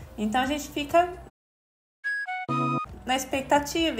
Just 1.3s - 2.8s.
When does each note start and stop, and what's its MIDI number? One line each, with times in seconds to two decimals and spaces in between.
2.04 2.26 92
2.27 2.44 78
2.49 2.78 49
2.49 2.78 59
2.49 2.78 64
2.49 2.82 87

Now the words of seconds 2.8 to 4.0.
na expectativa.